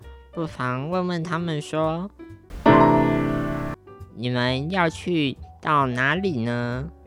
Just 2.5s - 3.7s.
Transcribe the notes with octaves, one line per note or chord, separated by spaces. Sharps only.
C3 E3 A3 D4 A#5
C6
A#5